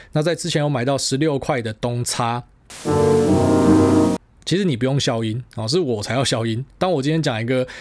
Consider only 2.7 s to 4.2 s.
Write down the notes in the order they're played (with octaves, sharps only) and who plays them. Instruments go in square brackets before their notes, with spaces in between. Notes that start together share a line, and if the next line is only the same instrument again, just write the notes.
[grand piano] G2 F#3 A#3 D#4 [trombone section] A#2 D3
[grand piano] G2 F#3 A#3 D#4 [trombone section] C3 D#3
[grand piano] G2 F#3 A#3 D#4